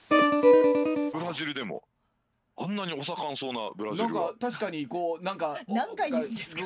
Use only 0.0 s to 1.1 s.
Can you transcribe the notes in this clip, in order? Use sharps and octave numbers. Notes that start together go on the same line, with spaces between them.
D#4 D5
D4
D4
D4 B4
D#4
D4
D4
D#4
D4